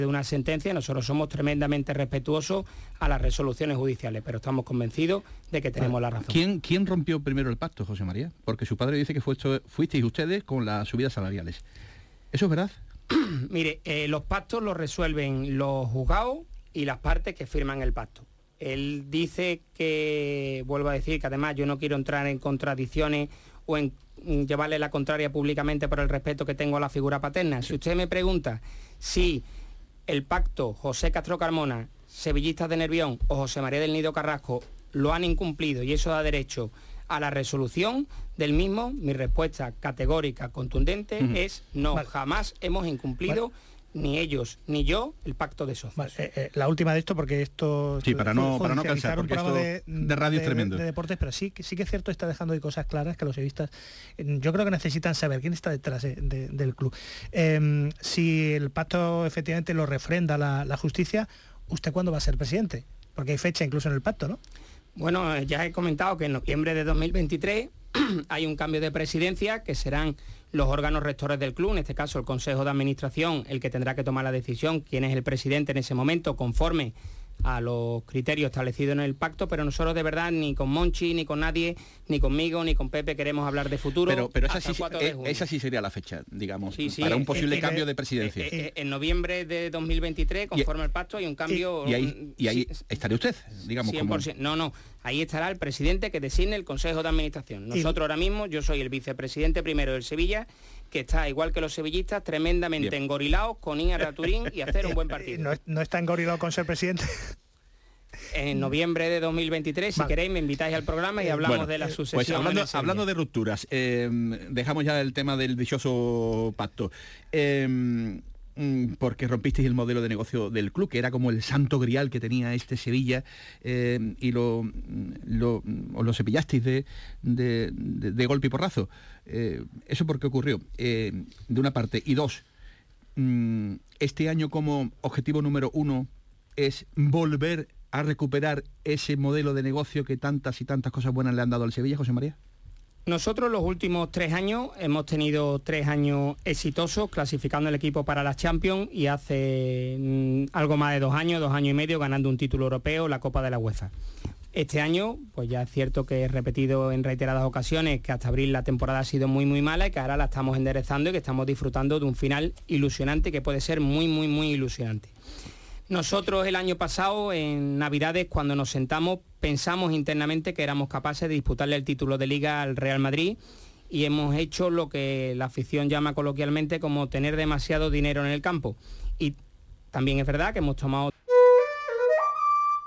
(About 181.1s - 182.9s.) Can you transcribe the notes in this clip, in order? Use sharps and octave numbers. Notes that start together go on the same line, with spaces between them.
B4
D5
A#4
B4
D#5
D6
D#6
D6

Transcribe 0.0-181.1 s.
de una sentencia. Nosotros somos tremendamente respetuosos a las resoluciones judiciales, pero estamos convencidos de que tenemos la razón. ¿Quién, ¿Quién rompió primero el pacto, José María? Porque su padre dice que fuisteis ustedes con las subidas salariales. ¿Eso es verdad? Mire, eh, los pactos los resuelven los juzgados y las partes que firman el pacto. Él dice que, vuelvo a decir que además yo no quiero entrar en contradicciones o en mm, llevarle la contraria públicamente por el respeto que tengo a la figura paterna. Si usted me pregunta si el pacto José Castro Carmona, Sevillistas de Nervión o José María del Nido Carrasco lo han incumplido y eso da derecho a la resolución del mismo, mi respuesta categórica, contundente, es no, jamás hemos incumplido, ni ellos ni yo, el pacto de socios. Eh, eh, la última de esto, porque esto... Sí, para no- para no cansar, un porque esto de radio es tremendo. De, deportes, pero sí, que- sí que es cierto, está dejando ahí cosas claras que los sevistas, yo creo que necesitan saber quién está detrás de- de- del club. Eh, si el pacto efectivamente lo refrenda la, la justicia, ¿usted cuándo va a ser presidente? Porque hay fecha incluso en el pacto, ¿no? Bueno, eh, ya he comentado que en noviembre de 2023 hay un cambio de presidencia que serán los órganos rectores del club, en este caso el Consejo de Administración, el que tendrá que tomar la decisión, quién es el presidente en ese momento, conforme a los criterios establecidos en el pacto, pero nosotros de verdad ni con Monchi, ni con nadie, ni conmigo, ni con Pepe queremos hablar de futuro. Pero, pero esa, hasta sí, el 4 de eh, esa sí sería la fecha, digamos, Sí, sí, para un eh, posible eh, cambio eh, de presidencia. Eh, eh, en noviembre de 2023, conforme al pacto, hay un cambio... y ahí, y ahí estaría usted, digamos, como... 100%. No, no, ahí estará el presidente que designe el Consejo de Administración. Nosotros ahora mismo, yo soy el vicepresidente primero del Sevilla, que está, igual que los sevillistas, tremendamente Bien. engorilados con Ian Raturín y hacer un buen partido. No, no está engorilado con ser presidente. En noviembre de 2023, si queréis, me invitáis al programa y hablamos Bueno, de la pues sucesión. en hablando, de rupturas, eh, dejamos ya el tema del dichoso pacto. Eh, porque rompisteis el modelo de negocio del club, que era como el santo grial que tenía este Sevilla, eh, y lo, mm, os lo cepillasteis de, de, de- golpe y porrazo. Eh, ¿Eso por qué ocurrió? Eh, de una parte. Y dos, mm, este año como objetivo número uno es volver a recuperar ese modelo de negocio que tantas y tantas cosas buenas le han dado al Sevilla, José María. Nosotros los últimos tres años hemos tenido tres años exitosos clasificando el equipo para la Champions y hace mm, algo más de dos años, dos años y medio ganando un título europeo, la Copa de la UEFA. Este año, pues ya es cierto que he repetido en reiteradas ocasiones que hasta abril la temporada ha sido muy muy mala y que ahora la estamos enderezando y que estamos disfrutando de un final ilusionante que puede ser muy muy muy ilusionante. Nosotros el año pasado, en Navidades, cuando nos sentamos, pensamos internamente que éramos capaces de disputarle el título de liga al Real Madrid y hemos hecho lo que la afición llama coloquialmente como tener demasiado dinero en el campo. Y también es verdad que hemos tomado